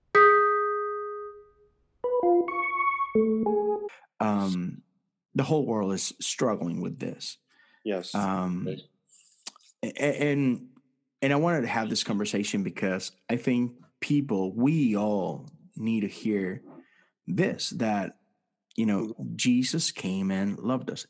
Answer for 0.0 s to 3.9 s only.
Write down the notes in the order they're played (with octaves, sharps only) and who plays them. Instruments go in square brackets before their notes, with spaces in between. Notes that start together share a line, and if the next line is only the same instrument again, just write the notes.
[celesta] G#4 D#6 G6 B6
[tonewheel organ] B4
F4
C#6
A3
G#4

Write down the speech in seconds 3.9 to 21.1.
Um, the whole world is struggling with this. Yes. Um, and and I wanted to have this conversation because I think people, we all need to hear this that you know. Jesus came and loved us.